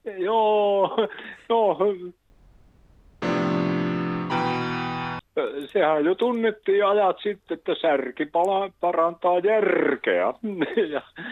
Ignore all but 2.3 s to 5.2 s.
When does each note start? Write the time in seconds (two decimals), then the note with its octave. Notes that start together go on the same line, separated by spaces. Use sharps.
3.22 A2 C3 F3 B3 D4
4.30 B2 E3 G5 A#5 B5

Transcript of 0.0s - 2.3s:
Joo, no